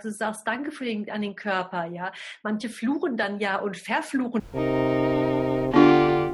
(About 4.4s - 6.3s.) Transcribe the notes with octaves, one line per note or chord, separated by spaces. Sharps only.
C3 D#4 A#4
D3 B3 D4 F4 G4 F#5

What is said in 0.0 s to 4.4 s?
du sagst Danke für den, an den Körper, ja. Manche fluchen dann ja und verfluchen